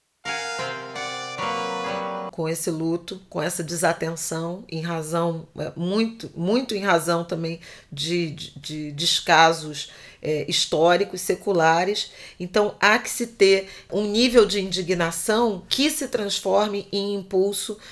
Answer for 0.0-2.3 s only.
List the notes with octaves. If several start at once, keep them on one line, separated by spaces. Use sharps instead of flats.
A#4 F5 F#5 G#5
C3 C4 G5
D5 F#5
F#3 A#3 B4
F#3 G3 G#4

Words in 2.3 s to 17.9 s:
com esse luto, com essa desatenção, em razão, é, muito, muito em razão também de, de, de descasos é, históricos, seculares. Então há que se ter um nível de indignação que se transforme em impulso